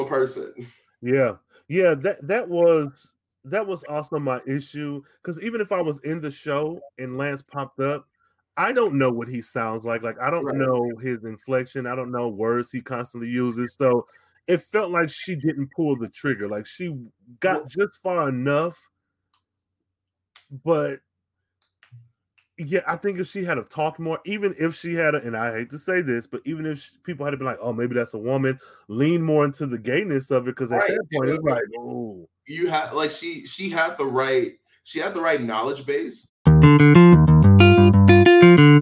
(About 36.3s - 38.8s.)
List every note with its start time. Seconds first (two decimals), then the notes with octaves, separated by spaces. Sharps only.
36.47 D#2
36.63 D3
36.80 D3
36.95 F3
37.12 D#2
37.28 D#2
37.44 G2
37.60 F4
37.78 G2
37.94 G2
38.09 F4
38.26 F4
38.42 F3
38.58 D3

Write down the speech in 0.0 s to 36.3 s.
a person. Yeah, yeah. That that was that was also my issue because even if I was in the show and Lance popped up, I don't know what he sounds like. Like I don't right. know his inflection. I don't know words he constantly uses. So it felt like she didn't pull the trigger. Like she got just far enough, but yeah, I think if she had have talked more, even if she had, a, and I hate to say this, but even if she, people had been like, "Oh, maybe that's a woman," lean more into the gayness of it because at right. that point it's like, "Oh, you had like she she had the right she had the right knowledge base,